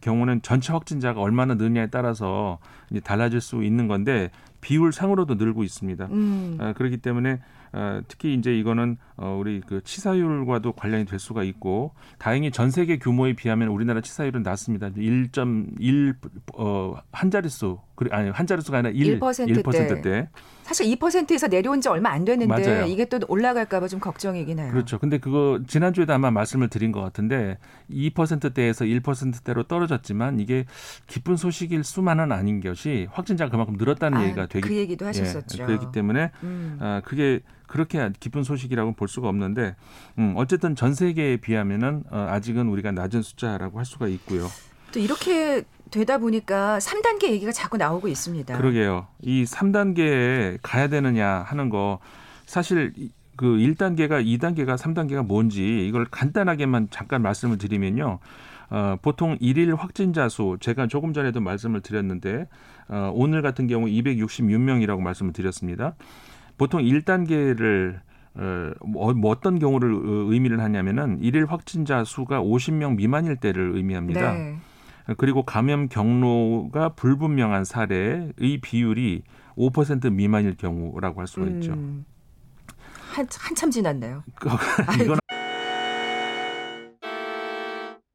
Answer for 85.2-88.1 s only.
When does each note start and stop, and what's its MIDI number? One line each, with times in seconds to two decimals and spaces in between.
85.30 86.89 39
85.30 86.89 46
85.30 86.89 49
85.30 86.89 78
87.03 87.92 57
87.03 87.92 58
87.03 87.92 64
87.03 87.92 65
87.03 87.92 67
87.03 87.92 69